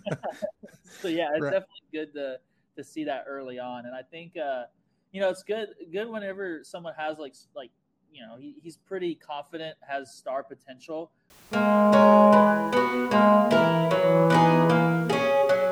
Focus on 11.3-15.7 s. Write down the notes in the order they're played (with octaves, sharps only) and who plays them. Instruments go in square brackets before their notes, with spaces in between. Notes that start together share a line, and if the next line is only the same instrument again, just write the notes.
[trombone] G#3 [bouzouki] A#3
[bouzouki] C#4 F#4 A#4
E3
B3 F#4
[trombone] G#3 [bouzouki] A#3
[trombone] E3 [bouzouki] E4 A#4
[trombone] E3 [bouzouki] F#3
[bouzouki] B3 D#4 G#4
A#3
C#4 G#4
F#3